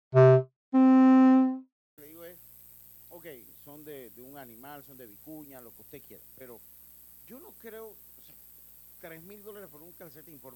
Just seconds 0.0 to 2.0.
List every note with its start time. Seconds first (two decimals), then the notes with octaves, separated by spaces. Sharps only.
0.15 C3
0.74 C4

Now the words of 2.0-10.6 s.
le digo es, ok, son de, de un animal, son de vicuña, lo que usted quiera, pero yo no creo, o sea, 3 mil dólares por un calcetín, por